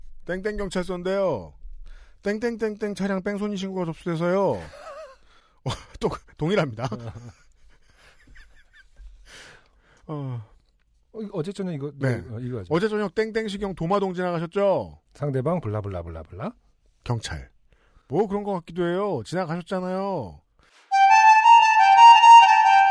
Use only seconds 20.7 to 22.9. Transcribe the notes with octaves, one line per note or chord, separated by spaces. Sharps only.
G5
A5
A5
A#5
A5
G5
A#5
A5
A#5
G5
A5
G5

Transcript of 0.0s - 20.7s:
땡땡 경찰서인데요. 땡땡땡땡 차량 뺑소니 신고가 접수돼서요. 어, 또 동일합니다. 어, 어, 이거 어제 저녁 이거 네. 어, 이거죠. 어제 저녁 땡땡시경 도마동 지나가셨죠? 상대방 블라블라블라블라. 경찰. 뭐 그런 것 같기도 해요. 지나가셨잖아요.